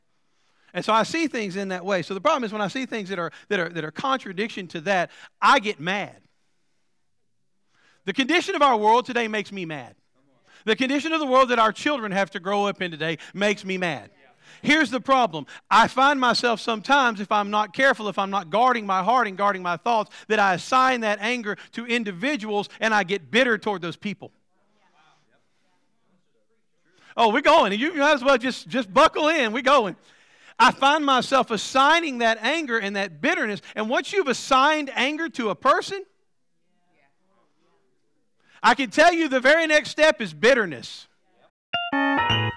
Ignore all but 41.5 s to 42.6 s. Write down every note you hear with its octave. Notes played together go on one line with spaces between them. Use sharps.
F5
C#4 D#5 A5
F#4 G#4 B4 A#5 E6 A#6
A2 A#5 F7 F#7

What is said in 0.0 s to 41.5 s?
And so I see things in that way. So the problem is when I see things that are, that are, that are contradiction to that, I get mad. The condition of our world today makes me mad. The condition of the world that our children have to grow up in today makes me mad. Here's the problem. I find myself sometimes, if I'm not careful, if I'm not guarding my heart and guarding my thoughts, that I assign that anger to individuals and I get bitter toward those people. Oh, we're going. You might as well just, just buckle in. We're going. I find myself assigning that anger and that bitterness. And once you've assigned anger to a person, I can tell you the very next step is bitterness